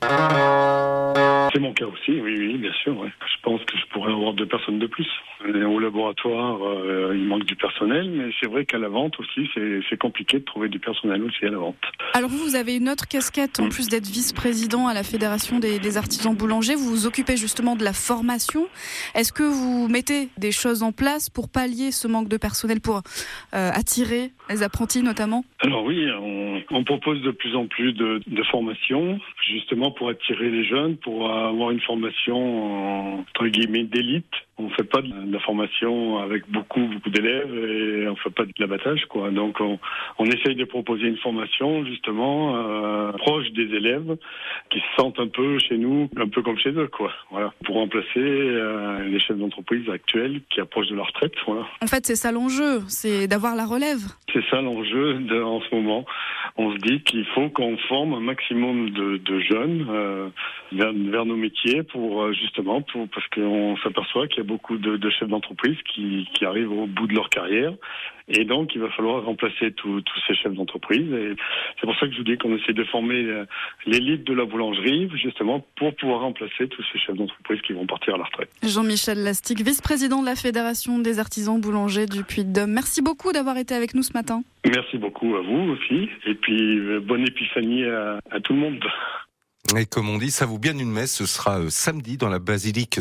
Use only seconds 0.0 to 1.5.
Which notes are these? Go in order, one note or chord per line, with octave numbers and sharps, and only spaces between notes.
A#2
C#3
D#3
D#3
C#3
C#3